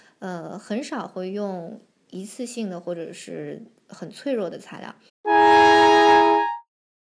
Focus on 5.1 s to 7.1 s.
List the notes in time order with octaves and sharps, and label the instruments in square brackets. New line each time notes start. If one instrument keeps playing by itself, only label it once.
[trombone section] E4 G#4 [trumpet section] G#5 A#5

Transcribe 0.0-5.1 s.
呃，很少会用一次性的或者是很脆弱的材料。